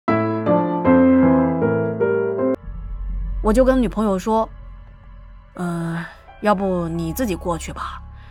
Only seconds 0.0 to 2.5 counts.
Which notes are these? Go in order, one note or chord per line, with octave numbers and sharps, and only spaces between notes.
A2 E4 E5
F3 D4 D5
F2 C4 C5
E3
A2 A#4
G3 A#4
C4 C5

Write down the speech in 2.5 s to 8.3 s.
我就跟女朋友说：“嗯。”要不你自己过去吧，